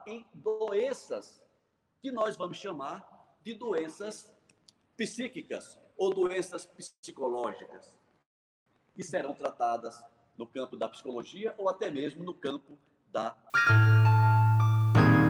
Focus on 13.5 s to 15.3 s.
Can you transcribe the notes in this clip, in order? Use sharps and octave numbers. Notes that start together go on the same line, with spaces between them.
D6 F6 G6 G#6 A#6 D#7
A2 F6
A5
D6
D#1 A#3 C4 G#4 G6 G#6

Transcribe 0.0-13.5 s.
em doenças que nós vamos chamar de doenças psíquicas ou doenças psicológicas, que serão tratadas no campo da psicologia ou até mesmo no campo da